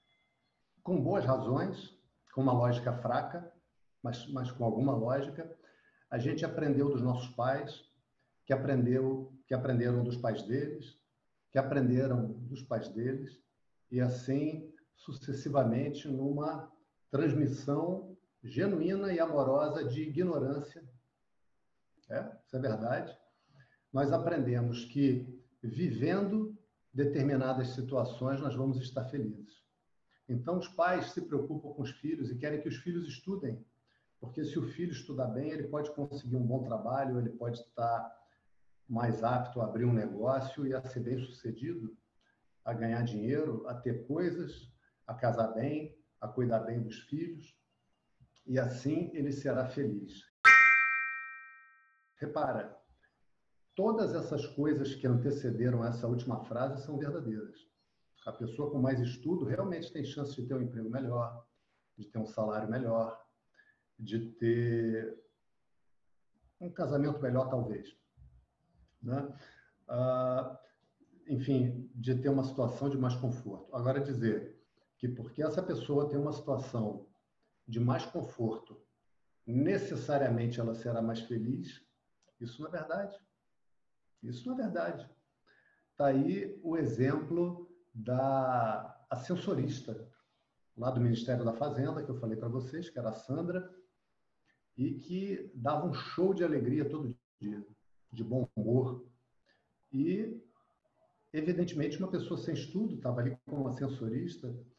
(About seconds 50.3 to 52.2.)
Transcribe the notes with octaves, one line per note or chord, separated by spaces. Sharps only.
E6 G6 A#6 C7 D7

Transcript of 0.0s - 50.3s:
com boas razões, com uma lógica fraca, mas, mas com alguma lógica, a gente aprendeu dos nossos pais, que aprendeu, que aprenderam dos pais deles, que aprenderam dos pais deles, e assim sucessivamente numa transmissão genuína e amorosa de ignorância. É, isso é verdade. Nós aprendemos que vivendo determinadas situações nós vamos estar felizes. Então os pais se preocupam com os filhos e querem que os filhos estudem, porque se o filho estudar bem, ele pode conseguir um bom trabalho, ele pode estar mais apto a abrir um negócio e a ser bem sucedido a ganhar dinheiro, a ter coisas, a casar bem, a cuidar bem dos filhos, e assim ele será feliz.